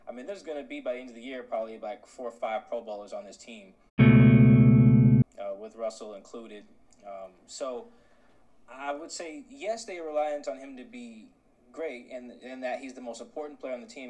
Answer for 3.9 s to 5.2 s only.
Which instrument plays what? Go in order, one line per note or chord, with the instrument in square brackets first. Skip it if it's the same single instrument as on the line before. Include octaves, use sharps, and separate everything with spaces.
[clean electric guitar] C#2 B2 A3